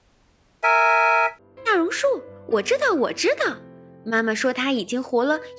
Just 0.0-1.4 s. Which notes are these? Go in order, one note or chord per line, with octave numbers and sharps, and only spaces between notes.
A#4 E5 G#5